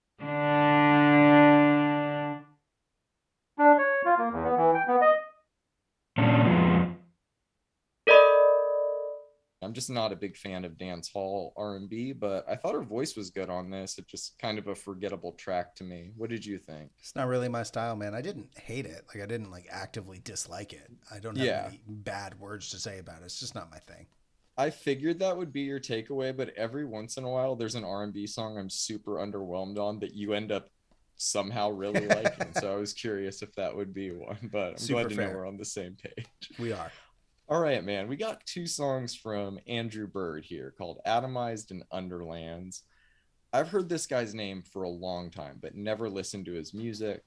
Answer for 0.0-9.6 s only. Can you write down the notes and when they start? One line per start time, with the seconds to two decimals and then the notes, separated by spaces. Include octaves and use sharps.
0.24 D3 D4
3.59 D4
3.78 C#5
4.05 F4
4.18 A#3
4.32 E2
4.44 B3
4.57 E3
4.74 G5
4.88 B3
5.01 D#5
6.18 A#2 C#4 D4
6.45 F2 F3 G#3 B3
8.07 A4 A#4 D5 D#5 B5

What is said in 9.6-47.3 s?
I'm just not a big fan of dance hall R&B, but I thought her voice was good on this. It's just kind of a forgettable track to me. What did you think? It's not really my style, man. I didn't hate it. Like I didn't like actively dislike it. I don't have yeah. any bad words to say about it. It's just not my thing. I figured that would be your takeaway, but every once in a while there's an R&B song I'm super underwhelmed on that you end up somehow really like liking. so I was curious if that would be one, but I'm super glad to fair. know we're on the same page. We are. All right, man. We got two songs from Andrew Bird here called Atomized and Underlands. I've heard this guy's name for a long time, but never listened to his music.